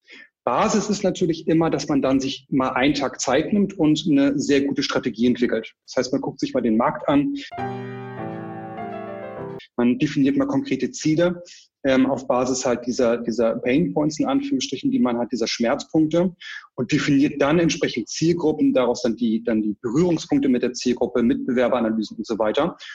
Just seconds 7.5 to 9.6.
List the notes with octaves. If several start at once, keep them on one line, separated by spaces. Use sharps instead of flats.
F5
B2 G3 G5
A2 E3 G3
A2 G3 F5
E5
D5
C5
C3 E3 G3 B4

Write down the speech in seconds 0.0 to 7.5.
Basis ist natürlich immer, dass man dann sich mal einen Tag Zeit nimmt und eine sehr gute Strategie entwickelt. Das heißt, man guckt sich mal den Markt an,